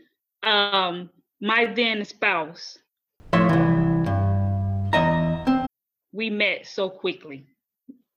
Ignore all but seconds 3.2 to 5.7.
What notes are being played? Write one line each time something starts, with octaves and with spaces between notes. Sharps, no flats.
A2 F3 C#5 E5 C6
C2 E3
G2
E2 D#5 E5 A#5
C4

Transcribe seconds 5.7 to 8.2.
we met so quickly,